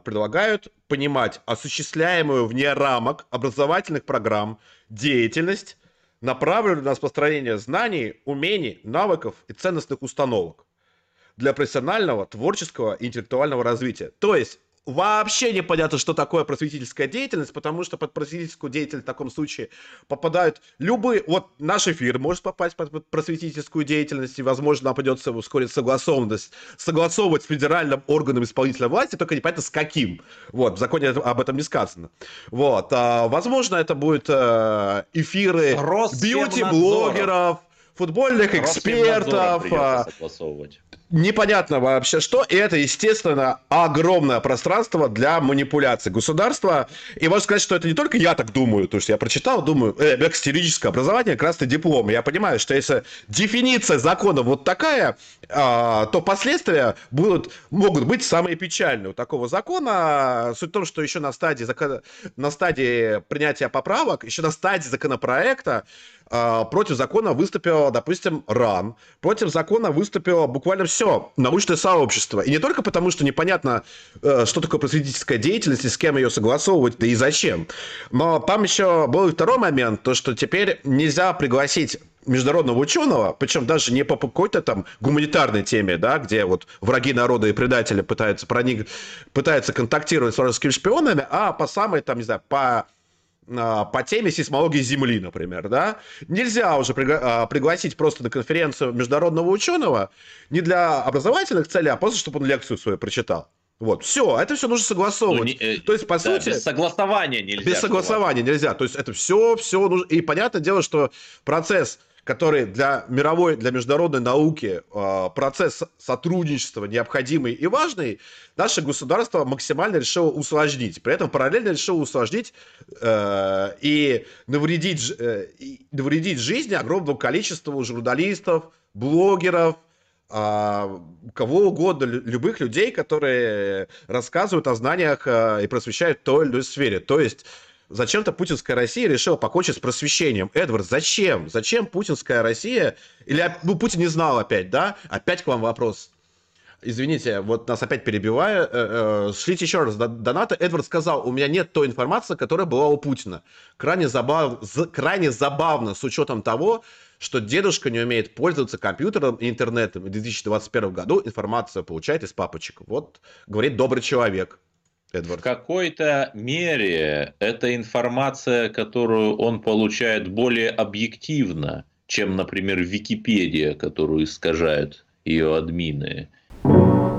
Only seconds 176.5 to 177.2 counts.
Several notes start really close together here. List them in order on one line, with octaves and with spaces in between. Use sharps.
G2 A3 F#3 B2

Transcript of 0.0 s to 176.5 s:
предлагают понимать осуществляемую вне рамок образовательных программ деятельность, направленную на распространение знаний, умений, навыков и ценностных установок для профессионального, творческого и интеллектуального развития. То есть вообще непонятно, что такое просветительская деятельность, потому что под просветительскую деятельность в таком случае попадают любые... Вот наш эфир может попасть под просветительскую деятельность, и, возможно, нам придется вскоре согласованность, согласовывать с федеральным органом исполнительной власти, только непонятно с каким. Вот, в законе об этом не сказано. Вот, а, возможно, это будут э, эфиры бьюти-блогеров, футбольных экспертов, непонятно вообще что, и это, естественно, огромное пространство для манипуляции государства. И можно сказать, что это не только я так думаю, то есть я прочитал, думаю, э, экстерическое образование, красный диплом. Я понимаю, что если дефиниция закона вот такая, э, то последствия будут, могут быть самые печальные у такого закона. Суть в том, что еще на стадии, на стадии принятия поправок, еще на стадии законопроекта э, против закона выступила, допустим, РАН, против закона выступило буквально все все научное сообщество. И не только потому, что непонятно, э, что такое просветительская деятельность и с кем ее согласовывать, да и зачем. Но там еще был и второй момент, то, что теперь нельзя пригласить международного ученого, причем даже не по какой-то там гуманитарной теме, да, где вот враги народа и предатели пытаются проник, пытаются контактировать с вражескими шпионами, а по самой там, не знаю, по по теме сейсмологии Земли, например, да, нельзя уже пригла- а, пригласить просто на конференцию международного ученого не для образовательных целей, а просто чтобы он лекцию свою прочитал. Вот, все, это все нужно согласовывать. Ну, не, э, То есть, по да, сути... Без согласования нельзя. Без согласования нельзя. То есть, это все, все нужно... И понятное дело, что процесс который для мировой, для международной науки э, процесс сотрудничества необходимый и важный, наше государство максимально решило усложнить. При этом параллельно решило усложнить э, и, навредить, э, и навредить жизни огромному количеству журналистов, блогеров, а, кого угодно, любых людей, которые рассказывают о знаниях и просвещают той или иной сфере. То есть Зачем-то путинская Россия решила покончить с просвещением. Эдвард, зачем? Зачем путинская Россия? Или ну, Путин не знал опять, да? Опять к вам вопрос. Извините, вот нас опять перебиваю. Э, э, шлите еще раз донаты. Эдвард сказал, у меня нет той информации, которая была у Путина. Крайне, забав... крайне забавно с учетом того, что дедушка не умеет пользоваться компьютером и интернетом. В 2021 году информацию получает из папочек. Вот говорит добрый человек. Эдвард? В какой-то мере эта информация, которую он получает более объективно, чем, например, Википедия, которую искажают ее админы.